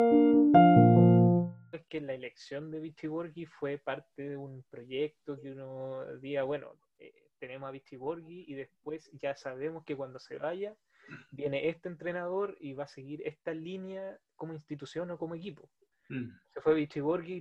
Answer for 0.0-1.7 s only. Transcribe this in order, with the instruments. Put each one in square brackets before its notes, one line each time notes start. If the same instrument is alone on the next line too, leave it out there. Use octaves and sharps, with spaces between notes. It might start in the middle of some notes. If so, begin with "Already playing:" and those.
Already playing: [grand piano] A#3 F5
D4
D4
F3 F5
A#2
F3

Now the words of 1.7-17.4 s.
es que la elección de Vichy Borghi fue parte de un proyecto que uno diga, bueno, eh, tenemos a Vichy Borghi y después ya sabemos que cuando se vaya viene este entrenador y va a seguir esta línea como institución o como equipo. Mm. Se fue Vichy Borghi,